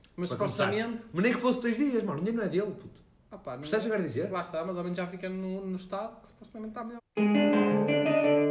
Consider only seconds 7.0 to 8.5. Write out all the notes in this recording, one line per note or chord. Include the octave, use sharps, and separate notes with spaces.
G#3 G#4
D4
G#3 C5
D3
D4 D5
D4 D#5
D3 D5